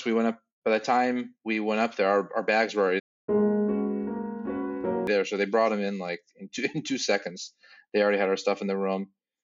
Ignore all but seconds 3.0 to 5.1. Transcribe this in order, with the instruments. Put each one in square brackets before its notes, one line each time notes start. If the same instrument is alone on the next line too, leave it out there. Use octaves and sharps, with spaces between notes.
[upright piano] G#3 [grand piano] A#3
[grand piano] C#4 F#4 B4
A#3
C#4 F#4 B4
[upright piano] F#3 [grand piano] A#3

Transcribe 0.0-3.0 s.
We went up by the time we went up there, our, our bags were already